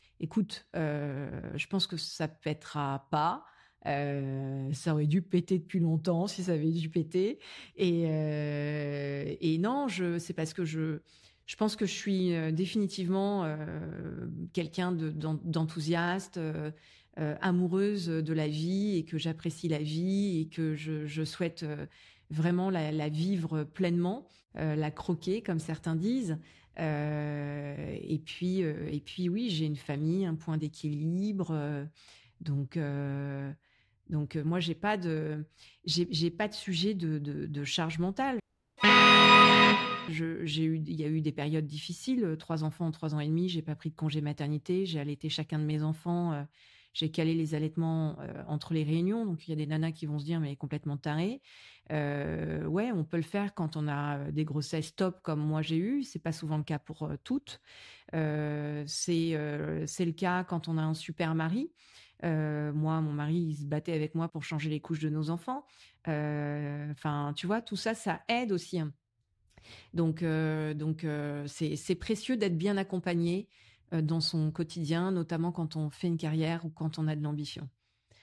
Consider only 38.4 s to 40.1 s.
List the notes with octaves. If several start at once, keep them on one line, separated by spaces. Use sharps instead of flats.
G#3 B3 B5 D#6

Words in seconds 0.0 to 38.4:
Écoute, je pense que ça pètera pas. Euh, ça aurait dû péter depuis longtemps si ça avait dû péter. Et, euh, et non, je c'est parce que je je pense que je suis euh, définitivement euh, quelqu'un d'enthousiaste, euh, amoureuse de la vie et que j'apprécie la vie et que je, je souhaite vraiment la, la, vivre pleinement, la croquer comme certains disent. et puis et puis oui, j'ai une famille, un point d'équilibre. Donc donc euh, moi j'ai pas de j'ai pas de sujet de, de, de charge mentale.